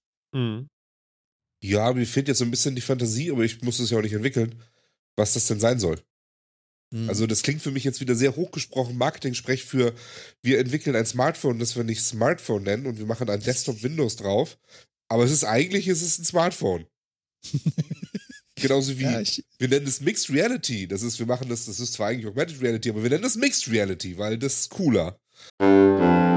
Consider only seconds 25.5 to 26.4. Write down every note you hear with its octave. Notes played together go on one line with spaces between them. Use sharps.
G2
F2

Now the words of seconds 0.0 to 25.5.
Mhm. ja, mir fehlt jetzt so ein bisschen die Fantasie, aber ich muss es ja auch nicht entwickeln, was das denn sein soll. Mhm. Also das klingt für mich jetzt wieder sehr hochgesprochen Marketing-Sprech für, wir entwickeln ein Smartphone, das wir nicht Smartphone nennen und wir machen ein Desktop Windows drauf. Aber es ist eigentlich, es ist ein Smartphone. Genauso wie, ja, wir nennen es Mixed Reality. Das ist, wir machen das, das ist zwar eigentlich Augmented Reality, aber wir nennen das Mixed Reality, weil das ist cooler.